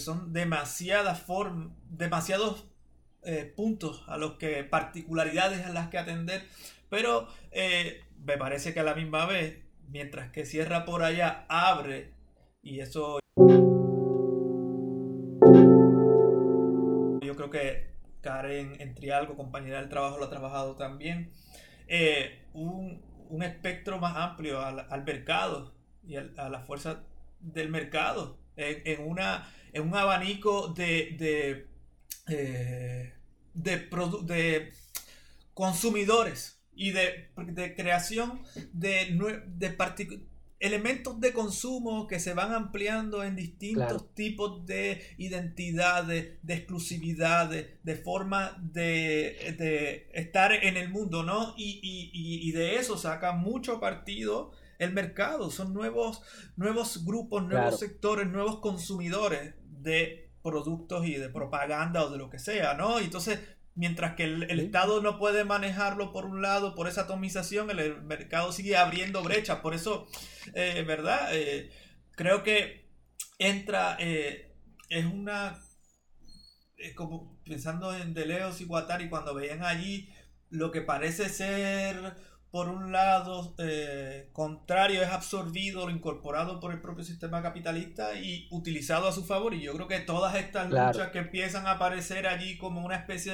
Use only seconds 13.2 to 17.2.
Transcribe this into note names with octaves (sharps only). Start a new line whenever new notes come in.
C3 F#3 C4 F#4
C3 F#3 C4 F4 A4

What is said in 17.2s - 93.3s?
yo creo que Karen Entrialgo, compañera del trabajo, lo ha trabajado también. Eh, un, espectro más amplio al, mercado y a la fuerza del mercado. En, una, en un abanico de, de, eh, de, consumidores y de, de creación de, de elementos de consumo que se van ampliando en distintos tipos de identidades, de exclusividades, de forma de, estar en el mundo, ¿no? Y, de eso saca mucho partido el mercado. Son nuevos, nuevos grupos, nuevos sectores, nuevos consumidores de productos y de propaganda o de lo que sea, ¿no? entonces Mientras que el, Estado no puede manejarlo por un lado, por esa atomización, el, mercado sigue abriendo brechas. Por eso, eh, ¿verdad? Eh, creo que entra, eh, es una, como pensando en Deleuze y Guattari, cuando veían allí lo que parece ser por un lado, eh, contrario, es absorbido, incorporado por el propio sistema capitalista y utilizado a su favor. Y yo creo que todas estas luchas que empiezan a aparecer allí como una especie